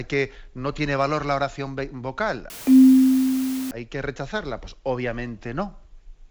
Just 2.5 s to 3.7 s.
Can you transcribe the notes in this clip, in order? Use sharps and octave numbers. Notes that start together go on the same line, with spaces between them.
C4